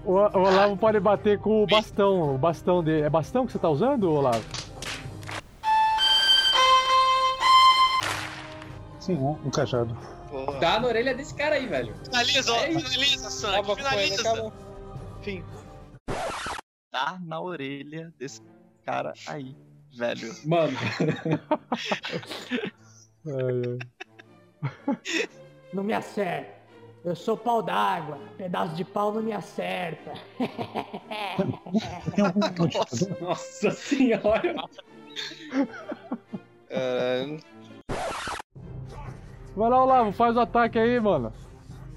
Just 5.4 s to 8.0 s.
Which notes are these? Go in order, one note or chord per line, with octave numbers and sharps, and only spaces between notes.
A5
G6
C5
C5
C6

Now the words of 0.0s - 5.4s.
O, o Olavo pode bater com o bastão. O bastão dele. É bastão que você tá usando, Olavo?